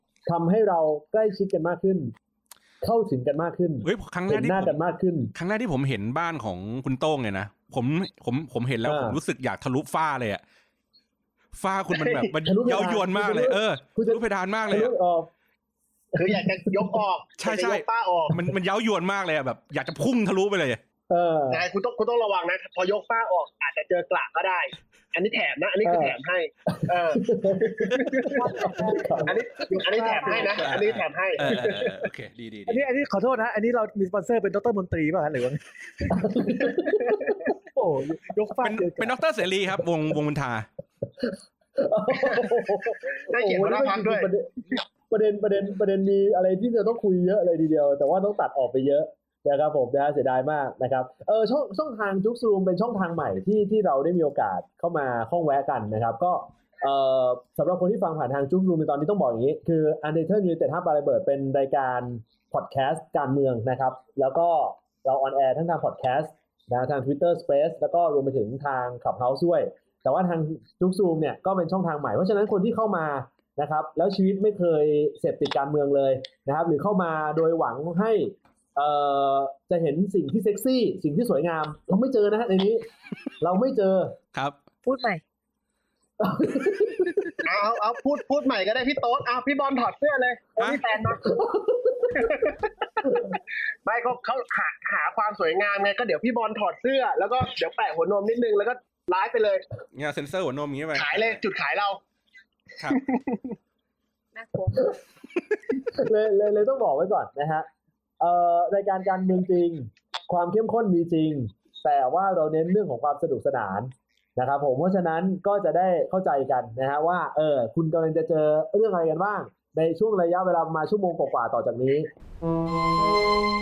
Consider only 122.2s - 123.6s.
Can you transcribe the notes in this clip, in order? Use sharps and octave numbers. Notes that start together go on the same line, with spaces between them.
E3
E3 C6
G#3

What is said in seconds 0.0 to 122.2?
ทำให้เราใกล้ชิดกันมากขึ้นเข้าถึงกันมากขึ้นเฮ้ยครั้งแรกที่หน้ากันมากขึ้น ครั้งแรกที่ผมเห็นบ้านของคุณโต้งเนี่ยนะผมผมผมเห็นแล้วผมรู้สึกอยากทะลุฝ้าเลยอะฝ้าคุณมันแบบมันเย้ายวนมากเลย เออทะลุเพดานมากเลยคืออยากจะยกออกใช่ใช่ป้าออกมันมันเย้ายวนมากเลยอะแบบ อยากจะพุ่งทะลุไปเลยเออแต่คุณต้องคุณต้องระวังนะ พอยกฝ้าออกอาจจะเจอกระก็ได้อันนี้แถมนะ อันนี้คือแถมให้เอออันนี้อันนี้แถมให้นะ อันนี้แถมให้โอเคดีดีอันนี้อันนี้ขอโทษนะ อันนี้เรามีสปอนเซอร์เป็นดรมนตรีป่ะหรือว่าโอ้ยกฝ้าเป็นดรเสรีครับ วงวงมุนทาได้เขียนมาพักด้วยประเด็นประเด็นประเด็นมีอะไรที่จะต้องคุยเยอะเลยทีเดียว แต่ว่าต้องตัดออกไปเยอะนะครับผมนะเสียดายมากนะครับเออช่องช่องทางจุกซูมเป็นช่องทางใหม่ที่ที่เราได้มีโอกาสเข้ามาข้องแวะกันนะครับ ก็เอ่อสำหรับคนที่ฟังผ่านทางจุกซูมในตอนนี้ต้องบอกอย่างนี้ คืออันเดอร์ยูเต็ดห้าปาระเบิดเป็นรายการพอดแคสต์การเมืองนะครับ แล้วก็ เรา on air ทั้งทางพอดแคสต์ นะทาง Twitter Space แล้วก็รวมไปถึงทาง Clubhouse ด้วย แต่ว่าทาง Joox Room เนี่ยก็เป็นช่องทางใหม่ เพราะฉะนั้นคนที่เข้ามา นะครับ แล้วชีวิตไม่เคยเสพติดการเมืองเลยนะครับ หรือเข้ามาโดยหวังให้เอ่อจะเห็นสิ่งที่เซ็กซี่ สิ่งที่สวยงาม เราไม่เจอนะฮะในนี้เราไม่เจอครับพูดใหม่เอาเอาพูดพูดใหม่ก็ได้พี่โต๊ดเอาพี่บอลถอดเสื้อเลยพี่แฟนมาไม่ก็เขาหาหาความสวยงามไงก็เดี๋ยวพี่บอลถอดเสื้อแล้วก็เดี๋ยวแปะหัวนมนิดนึงแล้วก็ไลฟ์ไปเลยเนี่ยเซ็นเซอร์หัวนมอย่างนี้ไปขายเลยจุดขายเราครับน่ากลัวเลยเลยเลยต้องบอกไว้ก่อนนะฮะเอ่อรายการการเมืองจริงความเข้มข้นมีจริงแต่ว่าเราเน้นเรื่องของความสนุกสนานนะครับผมเพราะฉะนั้นก็จะได้เข้าใจกันนะฮะว่าเออคุณกำลังจะเจอเรื่องอะไรกันบ้างในช่วงระยะเวลามาชั่วโมงกว่าต่อจากนี้